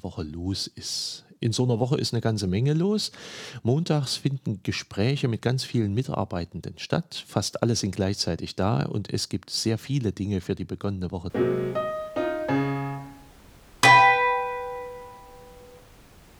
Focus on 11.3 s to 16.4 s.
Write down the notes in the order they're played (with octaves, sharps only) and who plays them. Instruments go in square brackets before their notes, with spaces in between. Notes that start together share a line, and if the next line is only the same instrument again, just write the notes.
[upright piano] C3 F#3 G#3 A#3
D#5
D#4 F4
C#3 G#4
[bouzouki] B4 G5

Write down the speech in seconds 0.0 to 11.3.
Woche los ist. In so einer Woche ist eine ganze Menge los. Montags finden Gespräche mit ganz vielen Mitarbeitenden statt. Fast alle sind gleichzeitig da und es gibt sehr viele Dinge für die begonnene Woche